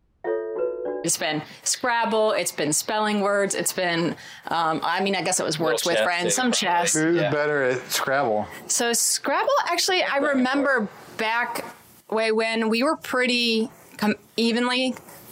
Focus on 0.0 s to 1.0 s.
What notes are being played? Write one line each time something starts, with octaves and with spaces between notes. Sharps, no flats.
F4 A4 C#5 E5
D#4 F#4 B4
D4 F#4 D5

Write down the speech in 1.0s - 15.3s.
It's been Scrabble, it's been spelling words, it's been, um, I mean, I guess it was words with friends, some chess. Who's Yeah. better at Scrabble? So Scrabble, actually, I remember back way when we were pretty com- evenly